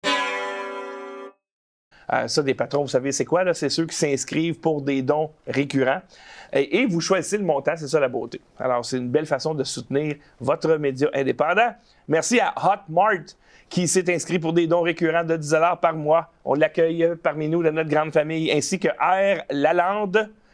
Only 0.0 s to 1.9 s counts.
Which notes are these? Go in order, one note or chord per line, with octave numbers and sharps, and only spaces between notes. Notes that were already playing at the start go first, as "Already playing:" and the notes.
G3 B3 C#4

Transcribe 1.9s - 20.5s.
Euh, ça, des patrons, vous savez, c'est quoi? C'est ceux qui s'inscrivent pour des dons récurrents. Et, vous choisissez le montant, c'est ça la beauté. Alors, c'est une belle façon de soutenir votre média indépendant. Merci à Hotmart qui s'est inscrit pour des dons récurrents de 10 par mois. On l'accueille parmi nous dans notre grande famille, ainsi que R. Lalande,